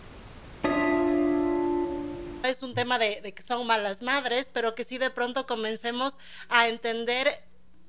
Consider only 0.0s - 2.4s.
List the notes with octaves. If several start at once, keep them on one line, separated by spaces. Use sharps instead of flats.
D4 F4 C#5 E5 D#6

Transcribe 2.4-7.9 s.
es un tema de, de, que son malas madres, pero que sí de pronto comencemos a entender